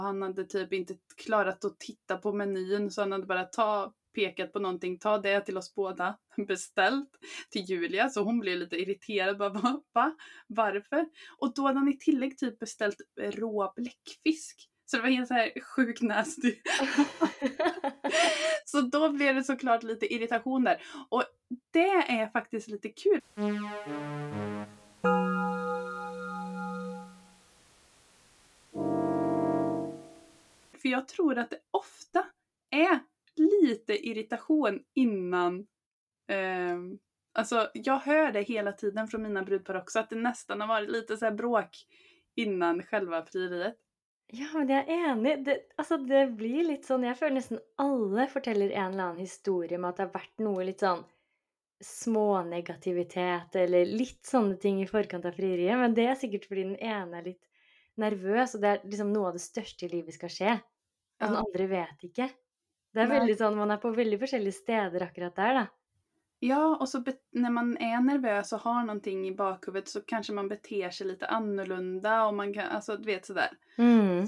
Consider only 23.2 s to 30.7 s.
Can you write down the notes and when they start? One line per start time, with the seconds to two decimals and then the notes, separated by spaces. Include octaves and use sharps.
23.37 G#3
23.85 D3
24.31 G#2
25.04 F#3 B4 G#5 D#6 F6
28.76 G2 D3 A#3 C#4 D#4 E4